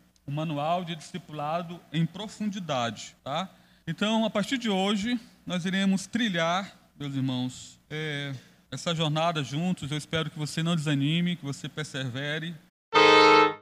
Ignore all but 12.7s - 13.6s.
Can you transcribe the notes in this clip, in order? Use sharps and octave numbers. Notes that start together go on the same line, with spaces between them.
G#2 D#3 D#4 A4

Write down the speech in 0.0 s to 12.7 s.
o Manual de Discipulado em Profundidade, tá? Então, a partir de hoje, nós iremos trilhar, meus irmãos, é, essa jornada juntos. Eu espero que você não desanime, que você persevere.